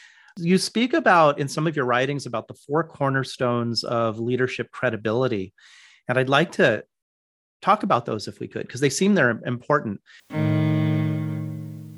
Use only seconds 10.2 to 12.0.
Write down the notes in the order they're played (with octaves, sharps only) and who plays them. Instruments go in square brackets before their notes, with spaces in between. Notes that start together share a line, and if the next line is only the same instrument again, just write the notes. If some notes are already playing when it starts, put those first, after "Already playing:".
[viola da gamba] A2 D#3